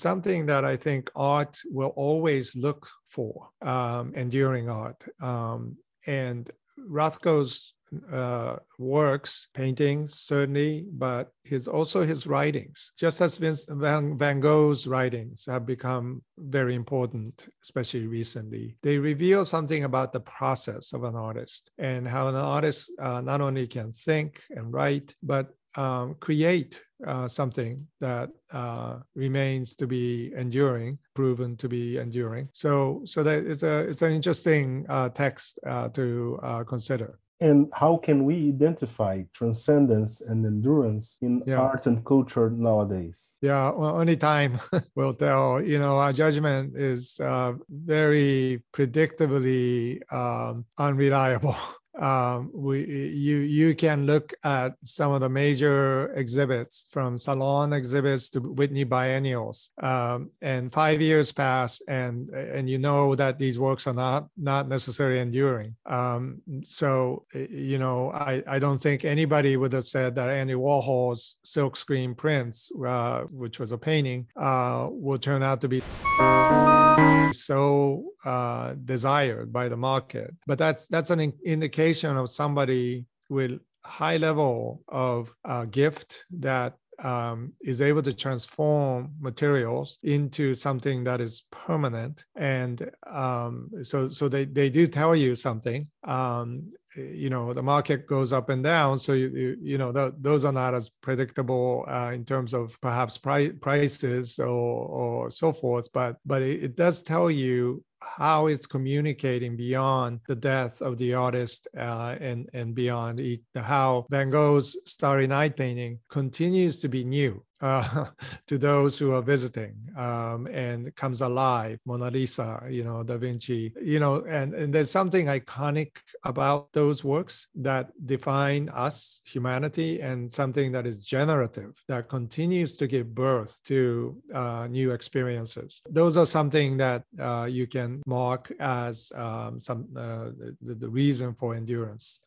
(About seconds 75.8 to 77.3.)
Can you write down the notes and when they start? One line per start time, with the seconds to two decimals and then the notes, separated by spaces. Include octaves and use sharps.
76.05 C#6
76.19 C3 D#4 C5
76.50 D3 B3
76.67 D#6
76.98 D#3 C#4 B5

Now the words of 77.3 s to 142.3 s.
so uh, desired by the market. But that's that's an in- indication of somebody with high level of uh, gift that um, is able to transform materials into something that is permanent. And um, so so they, they do tell you something um, you know the market goes up and down. So you you, you know th- those are not as predictable uh, in terms of perhaps pri- prices or or so forth. But but it, it does tell you how it's communicating beyond the death of the artist uh, and and beyond how Van Gogh's Starry Night painting continues to be new uh, to those who are visiting um, and comes alive. Mona Lisa, you know, Da Vinci, you know, and, and there's something iconic about those works that define us, humanity, and something that is generative that continues to give birth to uh, new experiences. Those are something that uh, you can mark as um, some uh, the, the reason for endurance.